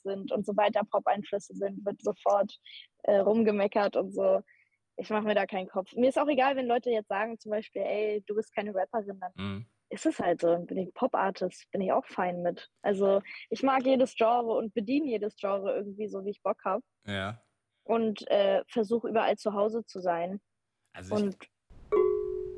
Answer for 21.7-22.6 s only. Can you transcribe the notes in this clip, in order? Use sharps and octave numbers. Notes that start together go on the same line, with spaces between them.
F#4 G#4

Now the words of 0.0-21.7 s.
sind. Und sobald da Pop-Einflüsse sind, wird sofort äh, rumgemeckert und so. Ich mache mir da keinen Kopf. Mir ist auch egal, wenn Leute jetzt sagen, zum Beispiel, ey, du bist keine Rapperin, dann Mhm. ist es halt so. Bin ich Pop-Artist, bin ich auch fein mit. Also ich mag jedes Genre und bediene jedes Genre irgendwie so, wie ich Bock habe. Ja. Und äh, versuche überall zu Hause zu sein. Also ich Und